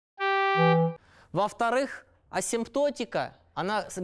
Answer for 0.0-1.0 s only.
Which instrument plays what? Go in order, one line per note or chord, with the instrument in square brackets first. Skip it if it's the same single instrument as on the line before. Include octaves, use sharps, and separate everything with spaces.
[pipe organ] G4
[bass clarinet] E3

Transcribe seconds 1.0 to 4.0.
Во-вторых, асимптотика она